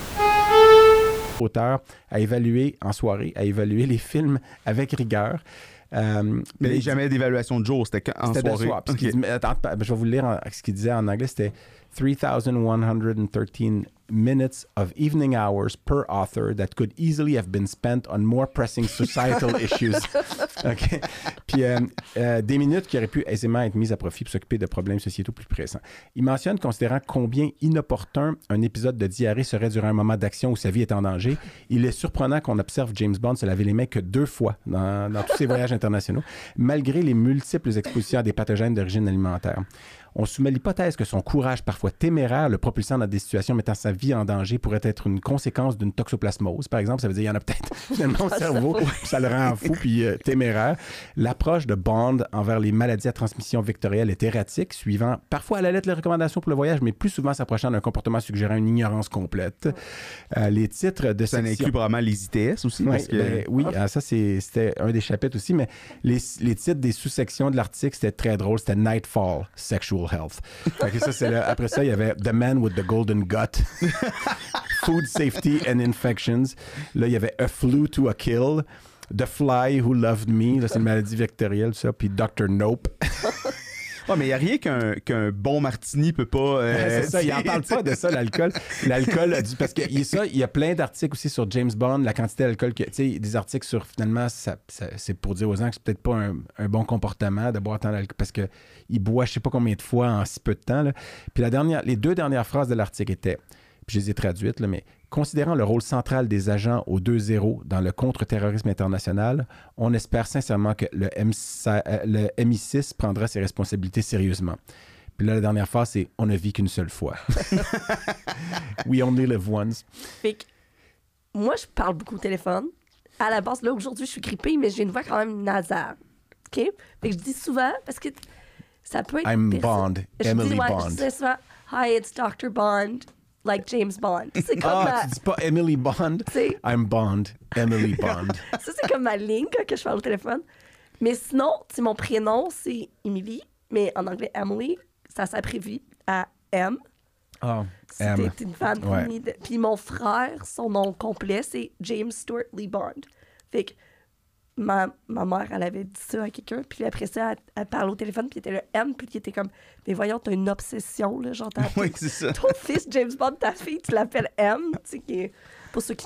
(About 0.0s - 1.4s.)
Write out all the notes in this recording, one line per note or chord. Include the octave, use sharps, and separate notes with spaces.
G#4
A4